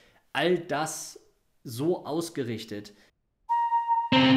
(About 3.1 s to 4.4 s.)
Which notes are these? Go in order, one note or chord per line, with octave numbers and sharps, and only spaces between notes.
A#5
C#3 C4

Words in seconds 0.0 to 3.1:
All das so ausgerichtet,